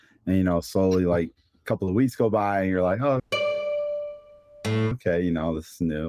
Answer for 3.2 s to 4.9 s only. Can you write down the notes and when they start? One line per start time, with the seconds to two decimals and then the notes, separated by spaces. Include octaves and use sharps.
3.32 D5
4.65 A2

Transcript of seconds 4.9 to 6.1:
okay, you know, this is new.